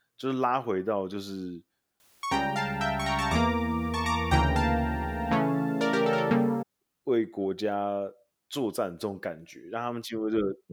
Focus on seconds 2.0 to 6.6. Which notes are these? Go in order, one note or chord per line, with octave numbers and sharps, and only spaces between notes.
C#6
C#2 C#3 G3 G5 A#5
F5 A5
E5 G5
C#6
G5 A#5
A5 C#6
E2 E3 A#3 A#5 D6
A5 C#6
A#5 D6
D2 C#3 E3 A#3 G5 A#5
F5 A5
C#3 E3 A3 C#4
A#4 D5
G4 A#4
A4
A#4
A4
C#3 G3 A#3